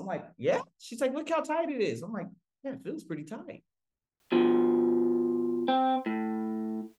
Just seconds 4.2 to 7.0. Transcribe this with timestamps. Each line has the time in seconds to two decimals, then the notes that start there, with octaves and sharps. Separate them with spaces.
4.32 B2 F3
5.68 C4
6.06 A2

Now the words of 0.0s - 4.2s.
I'm like, Yeah. She's like, Look how tight it is. I'm like, Yeah, it feels pretty tight.